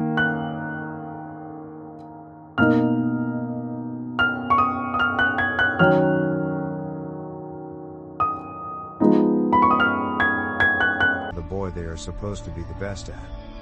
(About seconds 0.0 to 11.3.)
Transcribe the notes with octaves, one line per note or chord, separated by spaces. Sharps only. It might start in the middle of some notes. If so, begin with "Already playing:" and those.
Already playing: D#3 A#3
F#6
B2 A#3 D#4 F6
F6
C#6
D#6
D#6
F6
F#6
G#6
F#6
D#3 F#3 C#4 F6
D#6
F3 G#3 B3 D#4
B5
C#6
D#6
F6
G#6
G#6
F#6
F#6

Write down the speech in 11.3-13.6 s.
the boy they are supposed to be the best at.